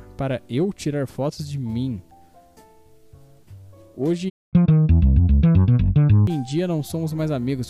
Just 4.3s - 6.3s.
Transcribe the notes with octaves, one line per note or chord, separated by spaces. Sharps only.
F3
D#3
E2
C2
F2
C#2
E3
F#2
B2
F#1
D3
G#2